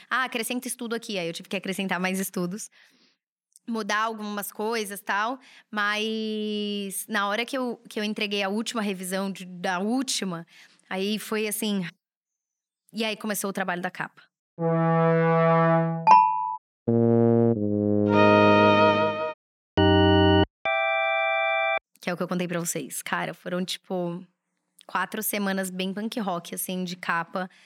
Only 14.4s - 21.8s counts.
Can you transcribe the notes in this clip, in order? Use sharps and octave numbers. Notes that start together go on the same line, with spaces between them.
E3
A5 B5
A#2
G#2
A#4 D#5
F#2 D#4 G4 A#5 F#6
E5 G5 D6